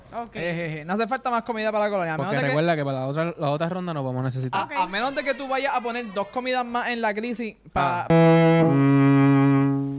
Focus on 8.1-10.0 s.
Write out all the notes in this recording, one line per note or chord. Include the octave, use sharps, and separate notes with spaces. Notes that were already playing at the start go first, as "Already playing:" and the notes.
Already playing: E3
C#3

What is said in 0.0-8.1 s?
Ok. Eh, je, je. No hace falta más comida para la colonia. A menos, Porque de que, recuerda que para la otra, la otra ronda nos vamos a necesitar. a, Ok. a menos de que tú vayas a poner dos comidas más en la crisis para